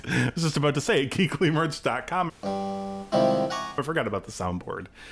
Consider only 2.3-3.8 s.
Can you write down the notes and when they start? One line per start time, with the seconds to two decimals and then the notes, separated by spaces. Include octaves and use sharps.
2.43 G2 G3
3.12 C3 D#3 F3 G3 G#3 E4
3.50 F#5 G#5 A#5 C#6 D6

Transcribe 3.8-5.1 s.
I forgot about the soundboard.